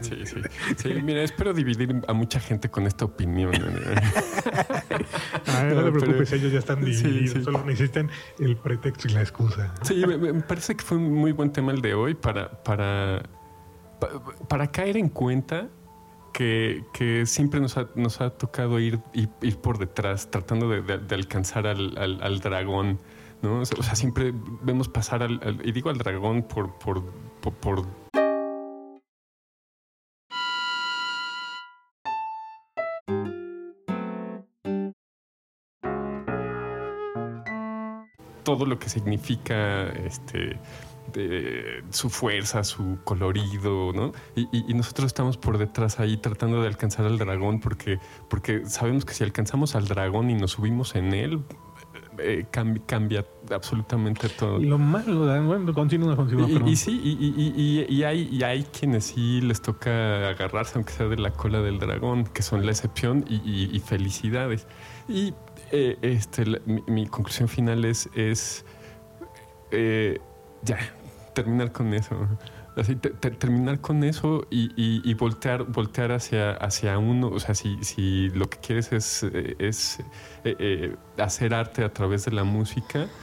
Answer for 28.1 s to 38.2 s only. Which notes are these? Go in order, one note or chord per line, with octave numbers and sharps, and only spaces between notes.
C#4 G4 D#5
B5 F6
A5
E5
G#2 G4
F4
F#3 A3 B3 C4
G3 D4
C#2 G#3 F#4
B1 G#4
A#2
A3 B6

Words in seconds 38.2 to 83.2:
todo lo que significa este, su fuerza, su colorido, ¿no? Y, nosotros estamos por detrás ahí tratando de alcanzar al dragón porque sabemos que si alcanzamos al dragón y nos subimos en él, eh, cambia, absolutamente todo. Lo malo, bueno, continúa, continúa. Y, y, sí, y, hay, hay quienes sí les toca agarrarse, aunque sea de la cola del dragón, que son la excepción y, felicidades. Y eh, este, mi, conclusión final es, es eh, ya, terminar con eso terminar con eso y, voltear, voltear hacia, hacia uno. O sea, si, si lo que quieres es, es eh, eh, hacer arte a través de la música,